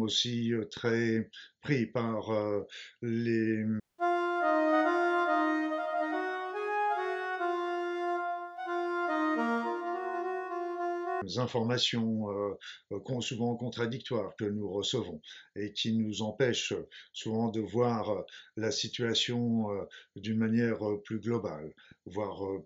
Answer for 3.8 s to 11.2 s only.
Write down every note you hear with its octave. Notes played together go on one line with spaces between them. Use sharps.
F4 F5
D#4 D#5
F#5
F4 F5
D#4 D#5
D#5
F5
D#5
F5
D#4 D#5
F#4 F#5
G#4 G#5
F5
F#4 F#5
F4 F5
F#5
F4 F5
D#4 D#5
A#3 A#4
F4
F4
F#4
F4
F#4
F4
F4
F#4